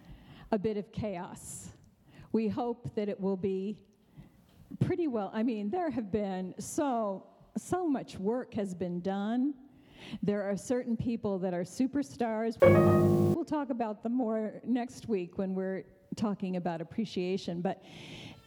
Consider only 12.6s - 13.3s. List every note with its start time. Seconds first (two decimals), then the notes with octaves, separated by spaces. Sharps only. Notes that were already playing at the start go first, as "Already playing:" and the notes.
12.62 G#1 G2 F3 C#5
12.75 D#5
12.86 D#5